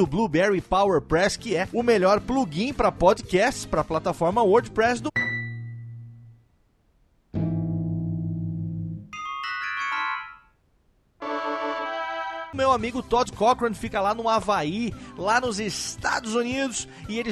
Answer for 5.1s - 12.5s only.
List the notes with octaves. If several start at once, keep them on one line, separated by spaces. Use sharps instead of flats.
A#2 B6
G1 G#2 E3
D#6 C7 D#7 F7
C#6
E6 F#6 A#6 B6 E7 F#7
F6 G#6 A6 D7 D#7
C#6 E6 G#6 C#7 D#7
A5 B5 C6 F6 B6 E7
D4 E4 A4 C#5
G5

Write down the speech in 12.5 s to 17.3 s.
meu amigo Todd Cochran, fica lá no Havaí, lá nos Estados Estados Unidos e ele